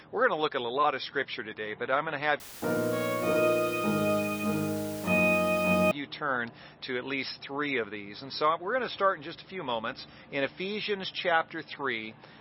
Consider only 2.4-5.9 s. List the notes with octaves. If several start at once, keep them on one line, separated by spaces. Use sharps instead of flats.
A#2 F3 B3 D#4 A#4
C#5
A#2 F3 B3 D#4 A#4 D#5
G#2 D#3 G#3 D#4 A#4
G#2 D#3 G#3 D#4 A#4
F#2 F3 A#3 D#4 D#5
F#2 F3 A#3 D#4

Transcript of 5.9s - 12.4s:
you turn to at least three of these. And so we're going to start in just a few moments in Ephesians chapter 3,